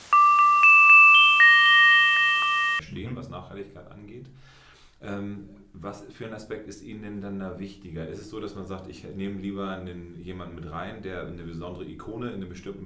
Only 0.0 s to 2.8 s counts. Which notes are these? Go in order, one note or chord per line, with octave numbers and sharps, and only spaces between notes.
D6
D6
E7
E7
G7
A#6
G7
G7
A#6
D6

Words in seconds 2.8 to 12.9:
stehen, mhm. was Nachhaltigkeit angeht. Ähm, was für ein Aspekt ist Ihnen denn dann da wichtiger? Ist es so, dass man sagt, ich nehme lieber einen, jemanden mit rein, der eine besondere Ikone in einem bestimmten